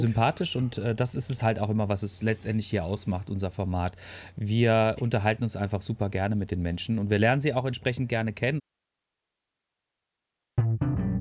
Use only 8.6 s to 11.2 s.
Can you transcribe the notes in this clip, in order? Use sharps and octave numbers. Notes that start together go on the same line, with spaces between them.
A2
D#1 C3 D4
A#1 F#2 G3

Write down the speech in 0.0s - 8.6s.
sympathisch. Und äh, das ist es halt auch immer, was es letztendlich hier ausmacht, unser Format. Wir unterhalten uns einfach super gerne mit den Menschen. Und wir lernen sie auch entsprechend gerne kennen.